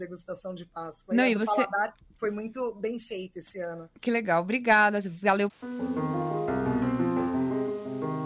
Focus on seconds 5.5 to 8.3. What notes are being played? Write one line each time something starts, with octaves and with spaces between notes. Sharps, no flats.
B3
F2
D#3
F4
G#3
C2
B2
C4
F3
F2
C3
G#3
G#3
C3
D#3